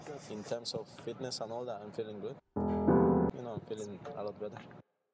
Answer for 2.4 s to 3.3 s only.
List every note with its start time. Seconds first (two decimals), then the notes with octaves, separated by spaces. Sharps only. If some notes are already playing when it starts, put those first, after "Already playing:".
2.56 E1
2.87 D2 C3 F3 B3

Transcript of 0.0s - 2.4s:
in terms of fitness and all that, I'm feeling good.